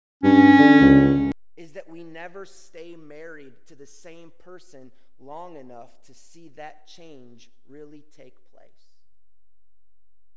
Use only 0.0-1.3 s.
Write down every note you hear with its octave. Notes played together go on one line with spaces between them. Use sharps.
G2 C#4
D3
C#2